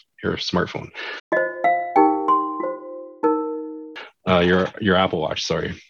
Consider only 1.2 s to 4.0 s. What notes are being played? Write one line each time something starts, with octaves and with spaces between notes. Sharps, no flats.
F4 C5 D#5
F5
D#4 G4 A#4 G5
C6
F4 C5
D#4 A#4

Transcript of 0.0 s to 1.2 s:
your smartphone